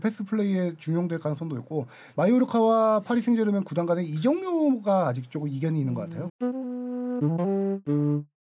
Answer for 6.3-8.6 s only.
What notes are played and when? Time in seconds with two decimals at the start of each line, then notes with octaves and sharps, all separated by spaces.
6.41 B3
6.53 C4
6.63 B3
7.21 D3
7.29 E3
7.38 F3
7.45 G3
7.87 D3